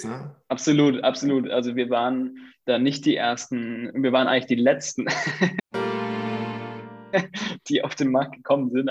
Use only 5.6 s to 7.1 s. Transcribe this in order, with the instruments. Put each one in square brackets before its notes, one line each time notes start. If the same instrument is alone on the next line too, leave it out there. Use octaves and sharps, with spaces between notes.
[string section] A#2 A3 D4 F4 A4 [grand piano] G3 A#3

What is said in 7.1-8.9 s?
die auf den Markt gekommen sind.